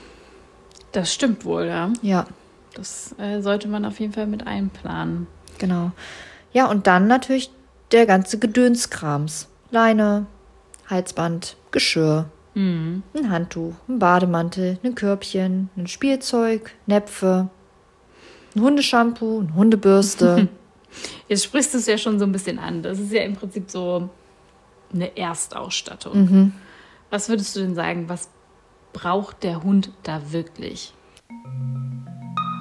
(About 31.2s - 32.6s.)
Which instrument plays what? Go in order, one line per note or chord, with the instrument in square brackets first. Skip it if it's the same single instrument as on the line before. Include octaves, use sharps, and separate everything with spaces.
[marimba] A#3
C3
C3
C3
A#3
F3
A#3
[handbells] D#6